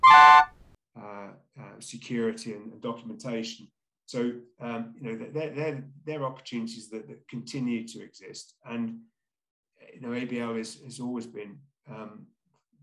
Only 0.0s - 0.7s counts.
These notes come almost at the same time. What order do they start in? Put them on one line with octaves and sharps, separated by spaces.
C6 D6 A5 F#5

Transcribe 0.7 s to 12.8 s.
uh, uh, security and, and, documentation. So um, you know they're, they're, they're opportunities that, that, continue to exist, and you know ABL is, has always been um,